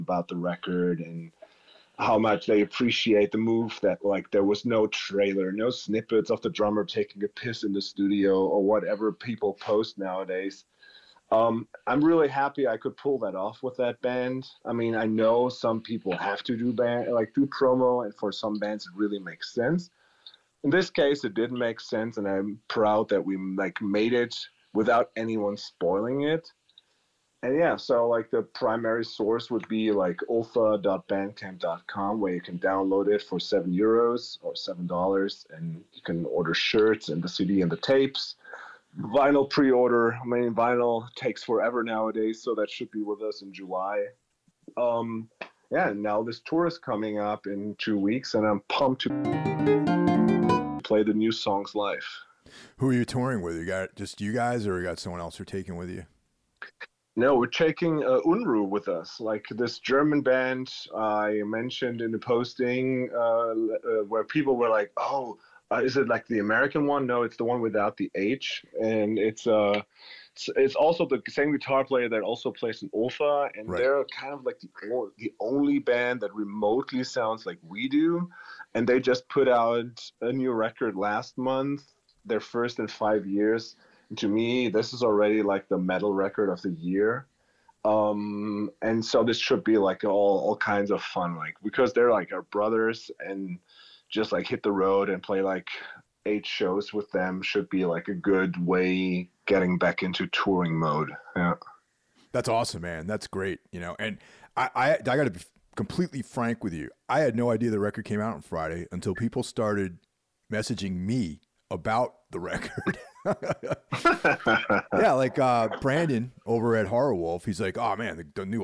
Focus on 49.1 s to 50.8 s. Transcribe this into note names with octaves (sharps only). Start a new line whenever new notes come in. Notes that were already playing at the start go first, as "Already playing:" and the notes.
Already playing: C3 D4
F4
D#3
G4
D4
G#4
F3 F4
F4
D2
G4
B3
B4